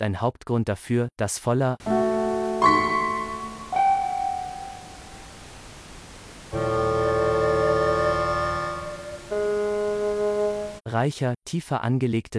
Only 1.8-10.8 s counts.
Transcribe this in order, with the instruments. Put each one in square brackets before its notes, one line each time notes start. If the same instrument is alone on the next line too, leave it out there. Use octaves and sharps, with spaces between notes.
[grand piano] A3 F#4
[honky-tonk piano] C6 C#6 B6
[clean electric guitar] F#5 G5
[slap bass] D#1 D#3 [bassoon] A2 [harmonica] F3 G5 C#6 [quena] D5
[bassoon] G#3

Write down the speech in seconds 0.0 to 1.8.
ein Hauptgrund dafür, dass voller,